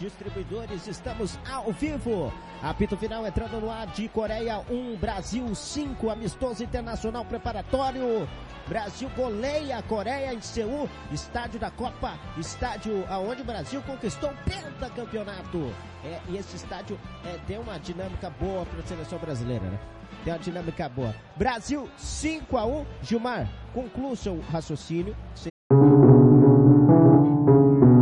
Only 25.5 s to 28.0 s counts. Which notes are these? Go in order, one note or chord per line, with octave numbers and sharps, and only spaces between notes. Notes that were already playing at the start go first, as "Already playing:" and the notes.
C#3
D3
C#3
B2
C#3
D3
C#3
D3
E3
C#3
D3
C#3
B2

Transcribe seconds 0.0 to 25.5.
distribuidores, estamos ao vivo. Apito final entrando no ar de Coreia 1, Brasil 5, amistoso internacional preparatório. Brasil goleia Coreia em Seul, estádio da Copa, estádio aonde o Brasil conquistou o pentacampeonato. É, e esse estádio é, deu uma dinâmica boa para a seleção brasileira, né? Tem uma dinâmica boa. Brasil 5 a 1 Gilmar, conclua o seu raciocínio. Você